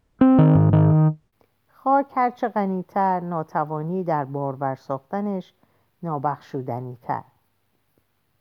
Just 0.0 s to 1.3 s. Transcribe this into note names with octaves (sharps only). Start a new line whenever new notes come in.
C4
D#3
G#2
D#3